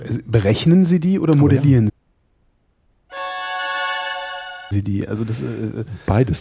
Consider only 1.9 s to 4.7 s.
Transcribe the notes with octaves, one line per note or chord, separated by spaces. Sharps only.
C#5 F#5 A5